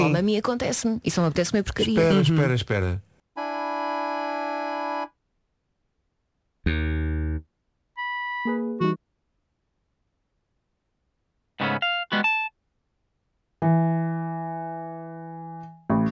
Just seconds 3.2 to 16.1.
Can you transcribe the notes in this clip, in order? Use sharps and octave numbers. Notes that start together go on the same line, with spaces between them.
D4 E4 G#5 B5
D#2
B5
A#3 G#4 B4
E3 G3 D#4 F#4
G#2 C#3 G3 A3 B3 C#4
F5
G3 G#3 B3 F#4
A5
E3
A1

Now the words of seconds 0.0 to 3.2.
fome. A mim acontece-me. E só me apetece comer porcaria. Espera, espera, espera.